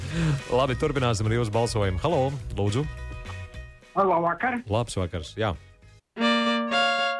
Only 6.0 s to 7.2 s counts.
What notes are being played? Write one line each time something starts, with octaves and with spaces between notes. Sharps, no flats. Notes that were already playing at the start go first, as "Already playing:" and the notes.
A#3 D5
C#5 F5